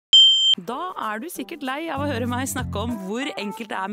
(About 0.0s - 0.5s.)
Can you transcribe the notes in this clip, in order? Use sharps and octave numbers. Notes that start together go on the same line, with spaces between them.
G7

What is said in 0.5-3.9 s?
Da er du sikkert lei av å høre meg snakke om hvor enkelt det er